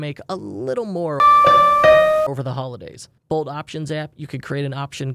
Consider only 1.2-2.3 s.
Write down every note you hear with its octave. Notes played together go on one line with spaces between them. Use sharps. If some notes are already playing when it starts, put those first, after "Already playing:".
Already playing: D5
D5
D#5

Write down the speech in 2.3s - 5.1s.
over the holidays. Bold Options app, you could create an option